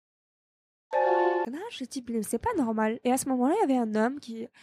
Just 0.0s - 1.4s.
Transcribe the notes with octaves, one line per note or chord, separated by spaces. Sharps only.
F4 F#4 C5 D5 G#5 A5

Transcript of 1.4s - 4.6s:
J'ai dit, c'est pas normal. Et à ce moment-là, il y avait un homme qui